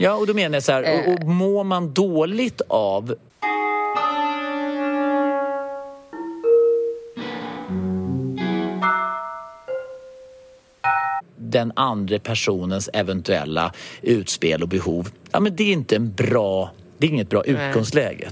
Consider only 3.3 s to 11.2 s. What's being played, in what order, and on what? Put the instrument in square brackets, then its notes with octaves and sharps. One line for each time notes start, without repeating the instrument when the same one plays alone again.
[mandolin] D#4 F#4 G#4
[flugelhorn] C#4 [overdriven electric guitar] D4 [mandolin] A5 D#6 E6
[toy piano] E4
A#4
[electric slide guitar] A#3 D4 B4
[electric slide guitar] F#2 [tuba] F#3
[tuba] C3
[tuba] F#3 [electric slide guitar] E4 G#4
[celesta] E5 A#5 D6 E6 F#6 C7
C5
G5 A#5 E6 F#6 A#6 D#7